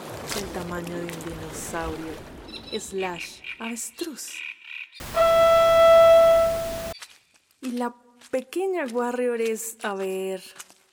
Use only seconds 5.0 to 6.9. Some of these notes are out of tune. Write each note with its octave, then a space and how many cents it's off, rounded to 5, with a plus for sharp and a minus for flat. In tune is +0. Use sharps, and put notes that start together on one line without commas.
E5 +10